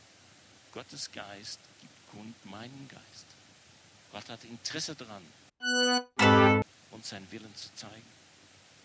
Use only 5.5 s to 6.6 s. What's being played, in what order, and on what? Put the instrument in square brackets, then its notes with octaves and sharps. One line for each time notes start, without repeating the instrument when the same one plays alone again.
[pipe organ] B3 F#6
[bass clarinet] F2 [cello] G#2 A4 [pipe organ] G4 [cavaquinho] B4 A5 B5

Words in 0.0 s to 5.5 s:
Gottes Geist gibt kund meinen Geist. Gott hat Interesse daran,